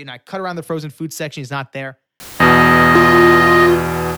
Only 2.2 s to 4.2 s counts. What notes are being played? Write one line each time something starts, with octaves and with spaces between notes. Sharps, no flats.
E2 B2 D#5
F4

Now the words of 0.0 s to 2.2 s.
And I cut around the frozen food section. He's not there.